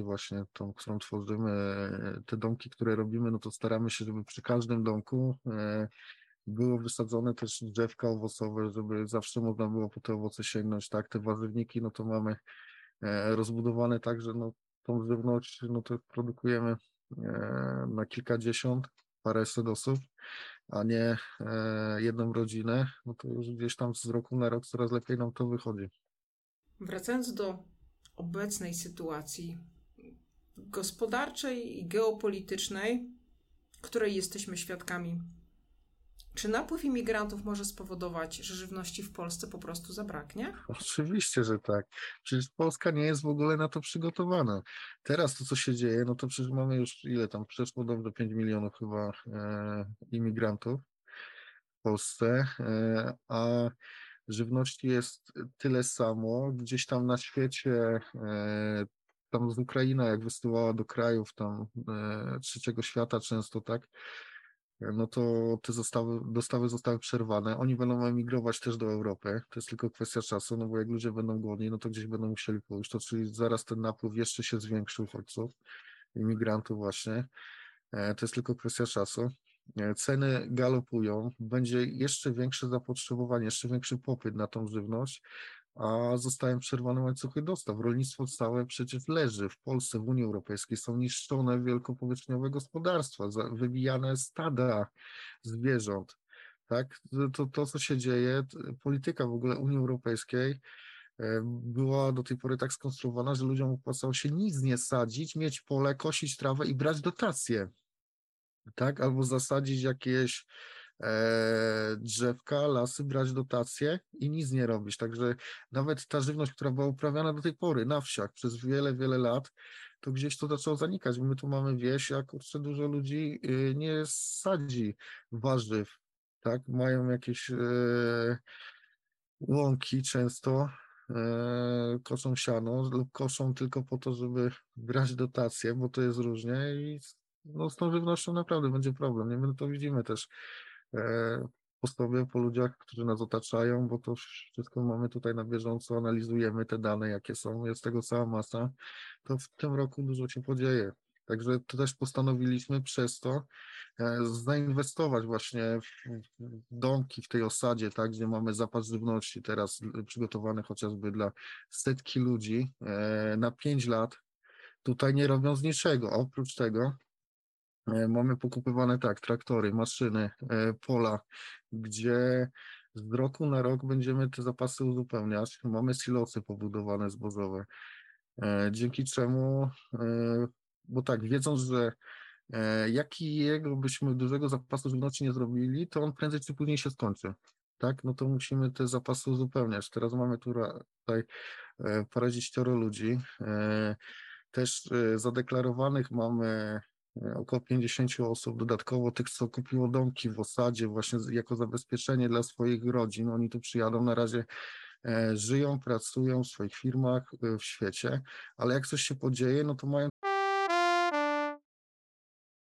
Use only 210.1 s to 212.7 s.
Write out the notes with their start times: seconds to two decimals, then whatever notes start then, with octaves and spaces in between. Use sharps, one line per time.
210.24 G4
210.68 F4
211.12 D4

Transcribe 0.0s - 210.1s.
właśnie, tą, którą tworzymy, e, te domki, które robimy, no to staramy się, żeby przy każdym domku e, było wysadzone też drzewka owocowe, żeby zawsze można było po te owoce sięgnąć, tak, te warzywniki, no to mamy e, rozbudowane tak, że no tą żywność, no to produkujemy e, na kilkadziesiąt, paręset osób, a nie e, jedną rodzinę, no to już gdzieś tam z roku na rok coraz lepiej nam to wychodzi. Wracając do obecnej sytuacji gospodarczej i geopolitycznej, której jesteśmy świadkami. Czy napływ imigrantów może spowodować, że żywności w Polsce po prostu zabraknie? Oczywiście, że tak. Przecież Polska nie jest w ogóle na to przygotowana. Teraz to, co się dzieje, no to przecież mamy już ile tam, przeszło do 5 milionów chyba e, imigrantów w Polsce, e, a żywności jest tyle samo. Gdzieś tam na świecie, e, tam z Ukraina, jak wysyłała do krajów tam e, trzeciego świata często, tak, no to te zostały, dostawy zostały przerwane. Oni będą emigrować też do Europy. To jest tylko kwestia czasu, no bo jak ludzie będą głodni, no to gdzieś będą musieli pójść. To czyli zaraz ten napływ jeszcze się zwiększy uchodźców, imigrantów właśnie. E, to jest tylko kwestia czasu. E, ceny galopują, będzie jeszcze większe zapotrzebowanie, jeszcze większy popyt na tą żywność, a zostają przerwane łańcuchy dostaw. Rolnictwo całe przecież leży w Polsce, w Unii Europejskiej, są niszczone wielkopowierzchniowe gospodarstwa, wybijane stada zwierząt. Tak? To, to, co się dzieje, polityka w ogóle Unii Europejskiej e, była do tej pory tak skonstruowana, że ludziom opłacało się nic nie sadzić, mieć pole, kosić trawę i brać dotacje tak? Albo zasadzić jakieś e, drzewka, lasy, brać dotacje i nic nie robić. Także nawet ta żywność, która była uprawiana do tej pory na wsiach przez wiele, wiele lat, to gdzieś to zaczęło zanikać. My tu mamy wieś, a kurczę, dużo ludzi y, nie sadzi warzyw, tak? Mają jakieś e, łąki często, e, koszą siano lub koszą tylko po to, żeby brać dotacje, bo to jest różnie i no z tą żywnością naprawdę będzie problem. Nie? My to widzimy też e, po sobie, po ludziach, którzy nas otaczają, bo to wszystko mamy tutaj na bieżąco, analizujemy te dane, jakie są, jest tego cała masa, to w tym roku dużo się podzieje. Także to też postanowiliśmy przez to e, zainwestować właśnie w domki w tej osadzie, tak, gdzie mamy zapas żywności teraz przygotowany chociażby dla setki ludzi e, na pięć lat, tutaj nie robiąc niczego. Oprócz tego mamy pokupywane tak, traktory, maszyny, e, pola, gdzie z roku na rok będziemy te zapasy uzupełniać. Mamy silosy pobudowane zbożowe, e, dzięki czemu, bo tak, wiedząc, że jakiego byśmy dużego zapasu żywności nie zrobili, to on prędzej czy później się skończy. Tak, no to musimy te zapasy uzupełniać. Teraz mamy tutaj parędziesięcioro ludzi. Też zadeklarowanych mamy E, około 50 osób, dodatkowo tych, co kupiło domki w osadzie właśnie jako zabezpieczenie dla swoich rodzin. Oni tu przyjadą na razie, e, żyją, pracują w swoich firmach e, w świecie, ale jak coś się podzieje, no to mają